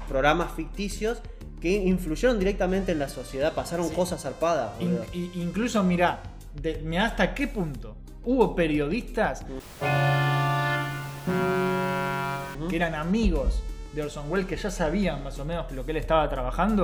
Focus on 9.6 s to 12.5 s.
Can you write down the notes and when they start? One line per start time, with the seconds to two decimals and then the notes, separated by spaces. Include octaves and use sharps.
9.81 C#3 D4 F4 F#5 D#7
11.27 C#3 F#3